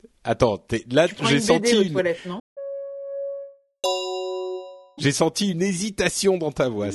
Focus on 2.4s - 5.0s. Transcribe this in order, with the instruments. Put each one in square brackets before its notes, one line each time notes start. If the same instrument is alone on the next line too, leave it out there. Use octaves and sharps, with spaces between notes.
[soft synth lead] C#5
[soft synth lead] F#4 [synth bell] C#5 F#5 B5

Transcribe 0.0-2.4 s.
Attends, là Tu j'ai senti une, toilettes, non?